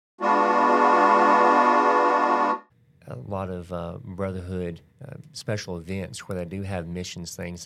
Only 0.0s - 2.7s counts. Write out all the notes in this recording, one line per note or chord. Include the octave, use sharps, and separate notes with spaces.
G#3 B3 D4 F4 F#4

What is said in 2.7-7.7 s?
a lot of uh, brotherhood uh, special events where they do have missions things.